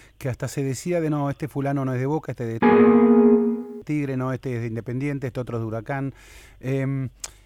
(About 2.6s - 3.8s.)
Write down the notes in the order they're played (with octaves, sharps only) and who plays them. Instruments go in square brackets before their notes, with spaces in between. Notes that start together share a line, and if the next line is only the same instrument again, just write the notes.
[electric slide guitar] A#3 B3 G#4 G#5